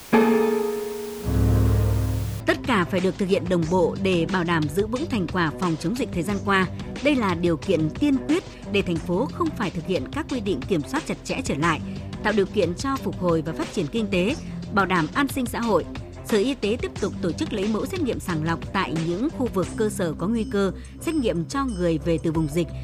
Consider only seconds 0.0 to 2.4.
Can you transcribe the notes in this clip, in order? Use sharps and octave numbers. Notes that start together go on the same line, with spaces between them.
A#3 G#4 A4
C2 F2 G#2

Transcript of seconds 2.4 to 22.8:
Tất cả phải được thực hiện đồng bộ để bảo đảm giữ vững thành quả phòng chống dịch thời gian qua. Đây là điều kiện tiên quyết để thành phố không phải thực hiện các quy định kiểm soát chặt chẽ trở lại, tạo điều kiện cho phục hồi và phát triển kinh tế, bảo đảm an sinh xã hội. Sở Y tế tiếp tục tổ chức lấy mẫu xét nghiệm sàng lọc tại những khu vực cơ sở có nguy cơ, xét nghiệm cho người về từ vùng dịch,